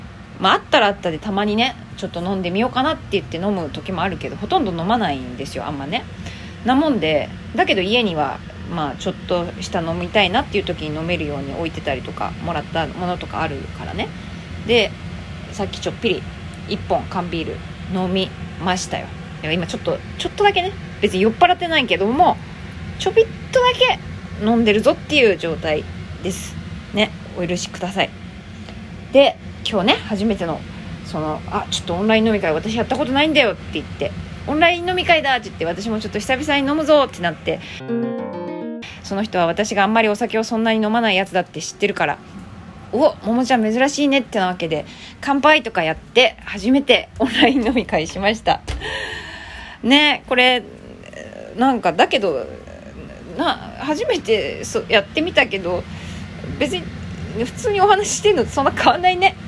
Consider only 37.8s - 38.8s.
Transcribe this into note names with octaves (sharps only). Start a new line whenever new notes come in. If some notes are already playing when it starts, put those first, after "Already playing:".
Already playing: C3
A#3
C4
G2
F3
D#4
A#3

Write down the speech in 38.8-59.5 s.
その人は私があんまりお酒をそんなに飲まないやつだって知ってるからおももちゃん珍しいねってなわけで乾杯とかやって初めてオンライン飲み会しました。ねこれなんかだけどな初めてそやってみたけど別に普通にお話してるのとそんな変わんないね。